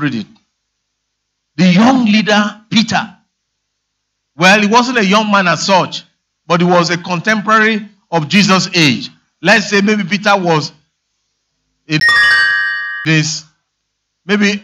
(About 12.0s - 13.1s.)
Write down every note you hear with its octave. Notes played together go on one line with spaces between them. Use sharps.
A#6
D6
G#6
F#7
G6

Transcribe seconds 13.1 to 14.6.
his maybe